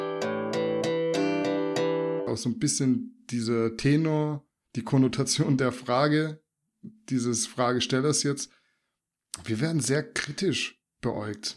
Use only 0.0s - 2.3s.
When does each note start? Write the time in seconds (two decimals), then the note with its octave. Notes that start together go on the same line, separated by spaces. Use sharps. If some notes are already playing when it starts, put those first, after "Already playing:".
Already playing: E3 D4 G4
0.22 A2
0.53 E3
0.84 E3
1.14 G2 D4 G4
1.44 E3
1.76 E3